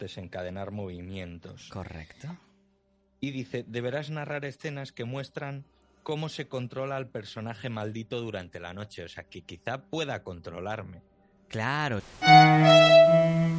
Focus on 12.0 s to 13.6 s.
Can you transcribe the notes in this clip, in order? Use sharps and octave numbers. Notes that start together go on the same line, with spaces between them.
D#3 F#5
E5
E3